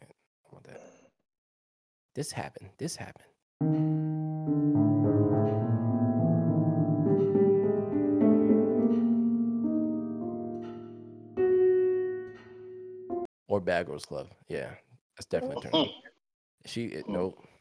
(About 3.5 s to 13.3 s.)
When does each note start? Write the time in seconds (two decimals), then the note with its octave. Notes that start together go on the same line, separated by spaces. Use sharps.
3.61 D#3
4.47 D3
4.75 A2
5.04 G#2
5.33 A2
5.62 A#2
5.90 B2
6.19 E3
6.48 D#3
6.77 D3
7.06 G3
7.35 G3
7.63 G#3
7.92 D4
8.21 A3
8.49 A3
8.69 B3
8.78 A#3
9.64 D#4
10.21 F4
11.37 F#4
13.10 F4